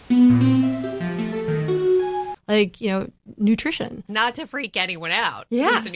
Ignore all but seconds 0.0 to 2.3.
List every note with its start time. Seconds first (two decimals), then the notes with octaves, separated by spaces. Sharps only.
0.10 B3
0.30 A#2
0.41 C4
0.63 E5
0.84 G4
1.00 F3
1.18 A3
1.32 A4
1.48 D#3
1.68 F#4
1.99 G#5